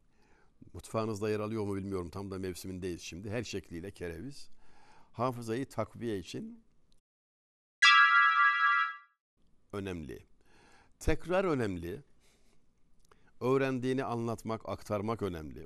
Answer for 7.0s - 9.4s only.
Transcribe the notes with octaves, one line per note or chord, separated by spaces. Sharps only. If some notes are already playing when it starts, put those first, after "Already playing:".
D6 E6 F6 G#6 B6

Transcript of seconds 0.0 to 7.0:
Mutfağınızda yer alıyor mu bilmiyorum. Tam da mevsimindeyiz şimdi. Her şekliyle kereviz. Hafızayı takviye için